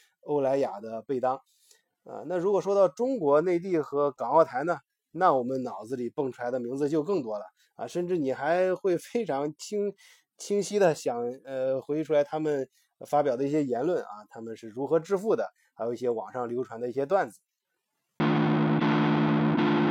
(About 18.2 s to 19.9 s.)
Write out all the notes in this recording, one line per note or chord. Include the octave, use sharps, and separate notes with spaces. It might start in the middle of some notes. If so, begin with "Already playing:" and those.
Already playing: D#3 A3 D4 F4
D#3 A3 D4 F4
D#3 A3 D4 F4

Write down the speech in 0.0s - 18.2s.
欧莱雅的贝当。啊，那如果说到中国内地和港澳台呢，那我们脑子里蹦出来的名字就更多了啊，甚至你还会非常清清晰的想呃回忆出来他们。发表的一些言论啊，他们是如何致富的？还有一些网上流传的一些段子。